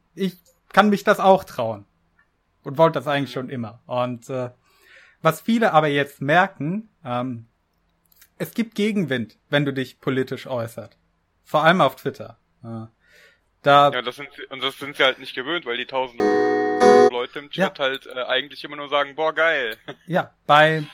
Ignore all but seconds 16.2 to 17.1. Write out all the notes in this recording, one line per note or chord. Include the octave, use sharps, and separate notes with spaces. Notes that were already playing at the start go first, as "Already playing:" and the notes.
Already playing: B2 G#3 B3 D#4
B2 G#3 B3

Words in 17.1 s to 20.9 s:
Leute im Chat ja. halt äh, eigentlich immer nur sagen, boah, geil. Ja, bei...